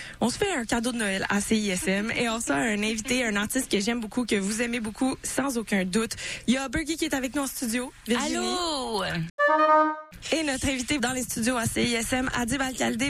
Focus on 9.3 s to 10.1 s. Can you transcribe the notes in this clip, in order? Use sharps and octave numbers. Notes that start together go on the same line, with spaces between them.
D5
D#4
D#5
D#4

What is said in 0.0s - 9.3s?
on se fait un cadeau de Noël à CISM et on reçoit un invité, un artiste que j'aime beaucoup, que vous aimez beaucoup, sans aucun doute. Il y a Bergie qui est avec nous en studio. Virginie. Allô?